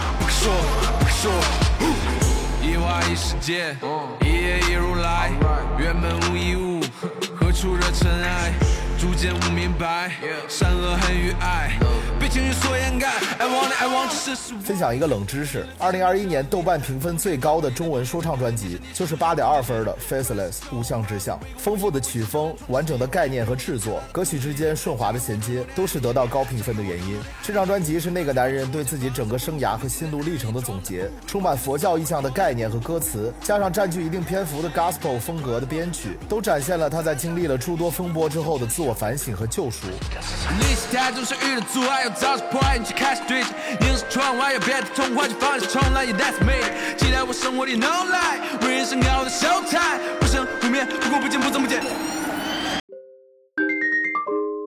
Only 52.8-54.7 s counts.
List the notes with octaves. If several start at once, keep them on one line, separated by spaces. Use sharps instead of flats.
G4 C5
D#4 G4 C5 G6
C7
A#6
A#6
C7
D6
D#4 G#4 D5 C6